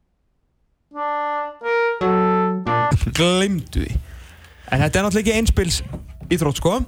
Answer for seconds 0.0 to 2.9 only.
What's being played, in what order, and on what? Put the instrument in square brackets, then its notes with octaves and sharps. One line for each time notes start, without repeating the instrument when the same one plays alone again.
[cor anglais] D4
A#4
[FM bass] F#3 [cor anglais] A4
[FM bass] A#2 [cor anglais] D4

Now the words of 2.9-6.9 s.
Glimtu því. En þetta er náttúrulega ekki einspils íþrótt sko.